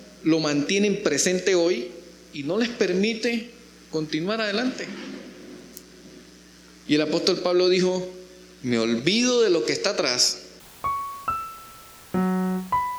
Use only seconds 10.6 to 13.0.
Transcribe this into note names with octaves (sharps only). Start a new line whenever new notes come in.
C#6
E6
F#3
B5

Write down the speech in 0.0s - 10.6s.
lo mantienen presente hoy y no les permite continuar adelante. Y el apóstol Pablo dijo, me olvido de lo que está atrás